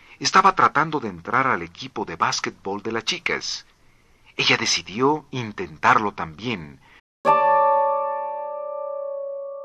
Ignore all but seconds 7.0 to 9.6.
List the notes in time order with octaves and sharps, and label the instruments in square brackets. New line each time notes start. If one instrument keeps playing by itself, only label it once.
[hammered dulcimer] C#5 D5 A5 D6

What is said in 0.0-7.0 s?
estaba tratando de entrar al equipo de básquetbol de las chicas. Ella decidió intentarlo también,